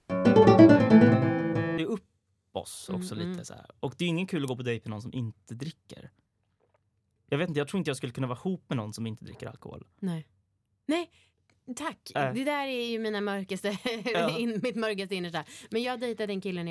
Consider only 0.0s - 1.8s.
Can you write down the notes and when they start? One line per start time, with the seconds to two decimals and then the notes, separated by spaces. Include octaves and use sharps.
0.10 F#2
0.25 G3 B3
0.36 A4
0.42 F#2 G4
0.58 G3 E4
0.69 D4
0.74 E3
0.80 C4
0.90 E3 A3
1.01 B3
1.06 C3
1.12 C4
1.22 E3
1.38 D2
1.55 E3